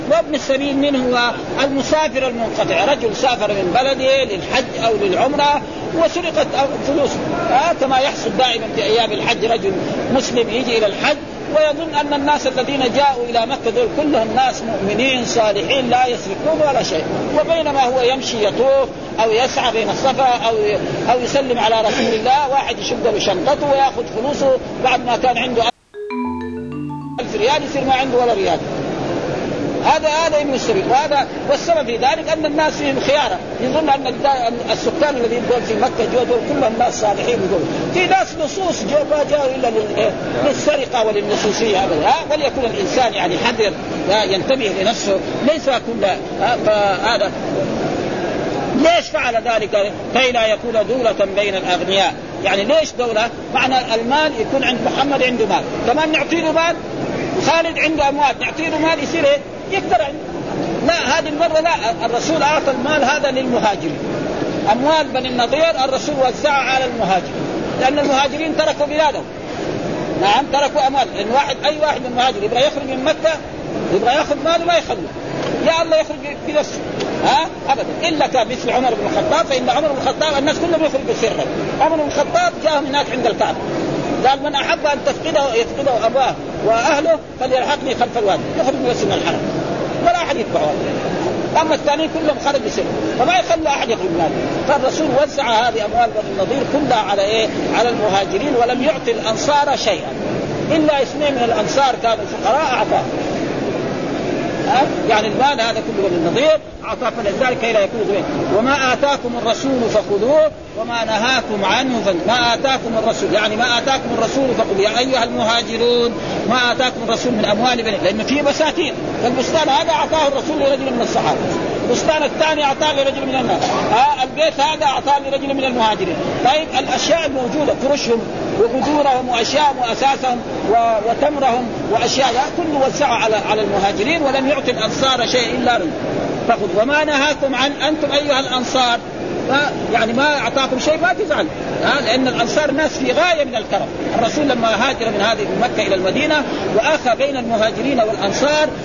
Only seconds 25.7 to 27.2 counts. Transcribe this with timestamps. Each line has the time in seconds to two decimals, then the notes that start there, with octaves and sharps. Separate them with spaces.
25.94 G#4
26.10 B3
26.25 F2
26.41 A4
26.57 D3
26.72 D4
26.89 A5
27.01 C#4